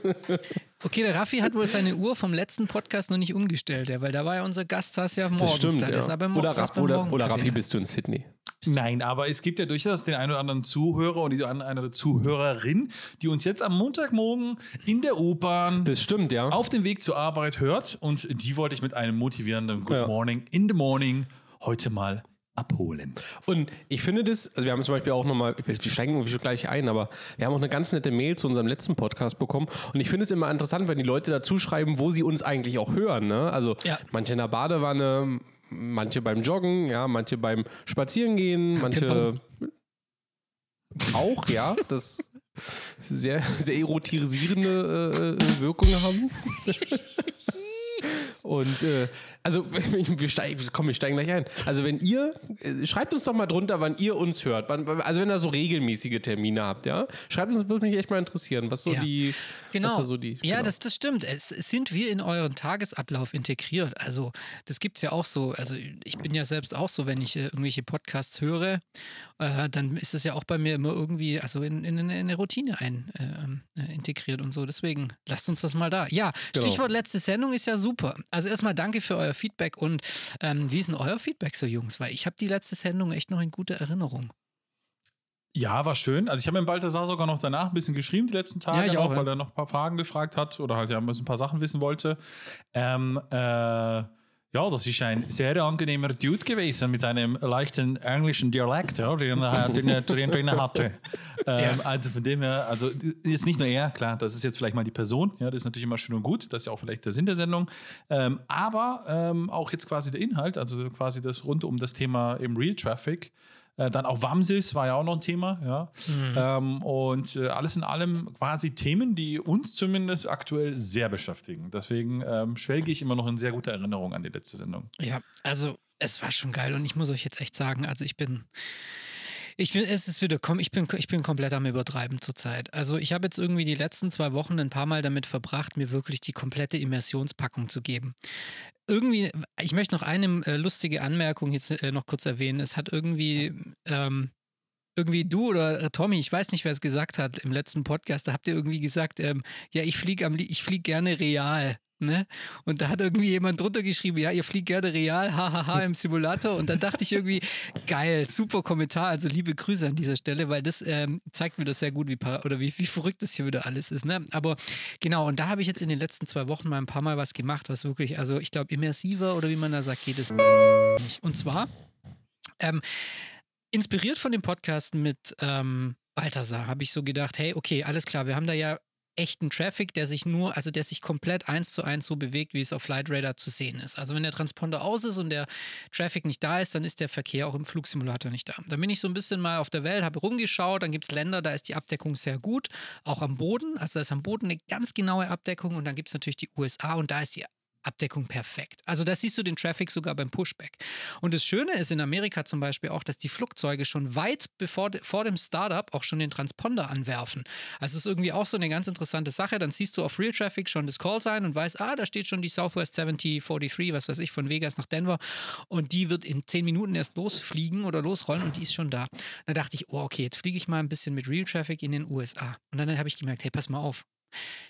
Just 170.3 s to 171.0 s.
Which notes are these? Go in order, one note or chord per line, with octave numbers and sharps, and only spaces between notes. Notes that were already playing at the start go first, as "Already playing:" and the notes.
Already playing: A2 A3
C#5